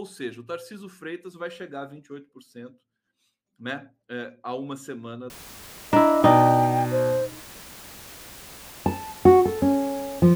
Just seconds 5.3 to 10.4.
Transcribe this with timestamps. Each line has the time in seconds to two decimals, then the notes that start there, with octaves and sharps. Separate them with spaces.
5.93 D4 E4 D#5 A#5
6.24 B2 D#4 D5 G5
6.92 C5
8.86 A5
9.25 F#4
9.45 A4
9.62 C#4
10.22 F3